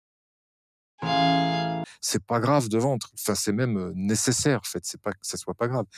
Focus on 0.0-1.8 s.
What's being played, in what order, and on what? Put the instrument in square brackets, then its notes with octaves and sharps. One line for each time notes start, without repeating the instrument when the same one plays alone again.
[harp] A1 [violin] G#4 F5